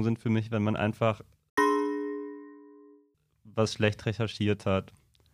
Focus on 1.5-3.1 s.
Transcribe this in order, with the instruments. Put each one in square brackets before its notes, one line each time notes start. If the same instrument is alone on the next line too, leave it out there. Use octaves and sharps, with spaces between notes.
[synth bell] D4 G#4 B5 C6 A#6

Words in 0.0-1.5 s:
sind für mich, wenn man einfach